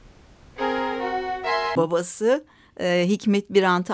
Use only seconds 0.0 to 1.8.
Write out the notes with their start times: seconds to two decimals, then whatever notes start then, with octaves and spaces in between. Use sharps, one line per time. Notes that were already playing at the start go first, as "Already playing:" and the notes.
0.57 C4 G#4 A#4
1.02 F#4
1.43 A#4 E5 G#5 C6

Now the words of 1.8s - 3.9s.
babası e, Hikmet Birant'ı